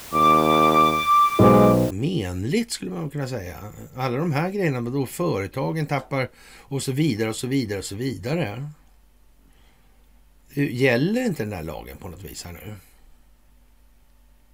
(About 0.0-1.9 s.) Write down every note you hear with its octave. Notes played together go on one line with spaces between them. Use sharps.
D#2 D6
B1 G#3 B3 C5